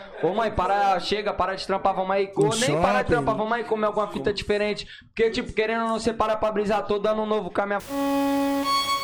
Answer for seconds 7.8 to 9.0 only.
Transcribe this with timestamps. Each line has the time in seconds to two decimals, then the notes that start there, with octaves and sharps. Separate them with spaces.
7.90 C#4
8.65 C#6